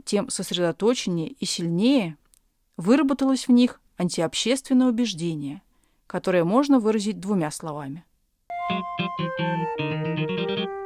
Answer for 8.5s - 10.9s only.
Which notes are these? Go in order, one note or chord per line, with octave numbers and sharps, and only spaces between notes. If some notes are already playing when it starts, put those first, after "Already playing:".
Already playing: F5
C6
F#3 G#3
F5
F3 G3 C6
E3 F#3 C5
E3 F#3 A5
A#4
D3 D#4
D#3
A#4
E3
D#3 F3 A#4
F#3
F3 G3 G4
G3
F#3 G#3 G4